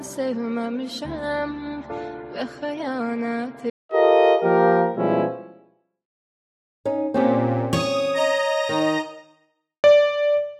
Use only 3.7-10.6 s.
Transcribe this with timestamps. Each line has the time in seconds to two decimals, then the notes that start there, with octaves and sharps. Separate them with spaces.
3.93 F4 G4 A4 A#4 D#5
4.42 F3 A#3 G4 A#4
4.96 B2 F3 G3 G#3 C#4 E4
6.85 C#4 D#4
7.14 A#2 C4 C#4 G4
7.73 C#5 D#6
8.13 D#5 A#5 A#6
8.69 D#3
9.84 D5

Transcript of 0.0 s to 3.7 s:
sevməmişəm Və xəyanət